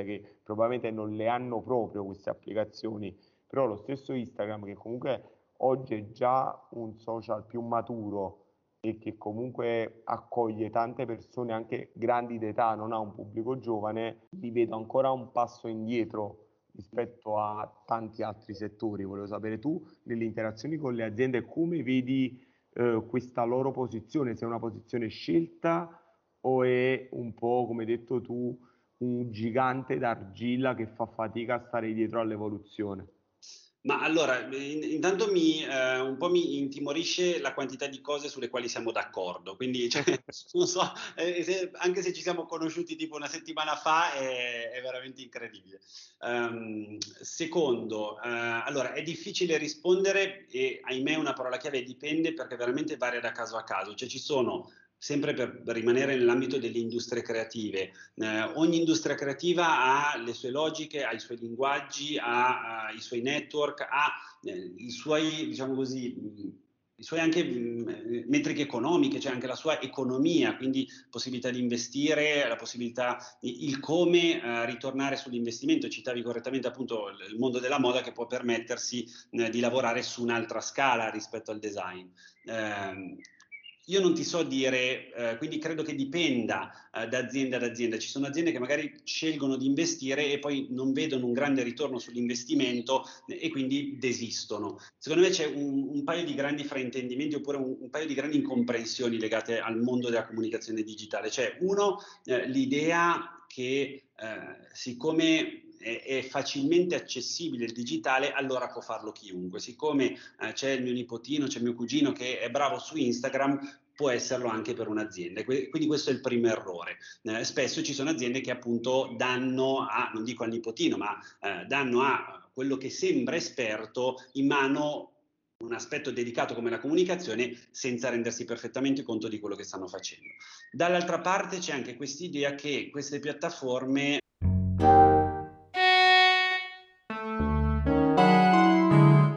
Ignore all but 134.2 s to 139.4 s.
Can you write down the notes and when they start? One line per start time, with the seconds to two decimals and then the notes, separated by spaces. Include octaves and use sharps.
134.42 F#1 F#2
134.80 D#2 D#3 G4 G#4
135.76 F#4
137.10 A3
137.40 D2
137.86 D#3 C#4
138.17 F#3 D4 G#4 F#5 B5
138.53 E4 C6
138.91 D3 G#3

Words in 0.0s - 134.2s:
che probabilmente non le hanno proprio queste applicazioni, però lo stesso Instagram che comunque oggi è già un social più maturo e che comunque accoglie tante persone anche grandi d'età, non ha un pubblico giovane, li vedo ancora un passo indietro rispetto a tanti altri settori. Volevo sapere tu nelle interazioni con le aziende come vedi eh, questa loro posizione, se è una posizione scelta o è un po', come hai detto tu, un gigante d'argilla che fa fatica a stare dietro all'evoluzione? Ma allora, intanto mi, eh, un po' mi intimorisce la quantità di cose sulle quali siamo d'accordo, quindi cioè, non so, eh, se, anche se ci siamo conosciuti tipo una settimana fa è, è veramente incredibile. Um, secondo, eh, allora è difficile rispondere e ahimè una parola chiave dipende perché veramente varia da caso a caso, cioè ci sono sempre per rimanere nell'ambito delle industrie creative, eh, ogni industria creativa ha le sue logiche, ha i suoi linguaggi, ha, ha i suoi network, ha eh, i suoi, diciamo così, i suoi anche mh, metriche economiche, cioè anche la sua economia, quindi possibilità di investire, la possibilità, il come eh, ritornare sull'investimento. Citavi correttamente appunto il mondo della moda che può permettersi eh, di lavorare su un'altra scala rispetto al design. Eh, io non ti so dire, eh, quindi credo che dipenda eh, da azienda ad azienda. Ci sono aziende che magari scelgono di investire e poi non vedono un grande ritorno sull'investimento e quindi desistono. Secondo me c'è un, un paio di grandi fraintendimenti oppure un, un, paio di grandi incomprensioni legate al mondo della comunicazione digitale. Cioè, uno, eh, l'idea che eh, siccome è, è, facilmente accessibile il digitale, allora può farlo chiunque. Siccome eh, c'è il mio nipotino, c'è mio cugino che è bravo su Instagram, può esserlo anche per un'azienda. Quindi questo è il primo errore. Eh, spesso ci sono aziende che appunto danno a, non dico al nipotino, ma eh, danno a quello che sembra esperto in mano un aspetto dedicato come la comunicazione senza rendersi perfettamente conto di quello che stanno facendo. Dall'altra parte c'è anche questa idea che queste piattaforme,